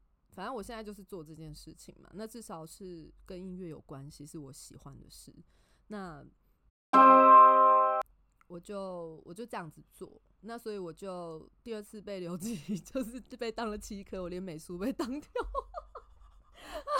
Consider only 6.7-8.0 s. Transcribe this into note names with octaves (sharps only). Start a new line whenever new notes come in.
C4 G4 C5 D#5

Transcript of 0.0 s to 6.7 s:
反正我现在就是做这件事情嘛，那至少是跟音乐有关系，是我喜欢的事，那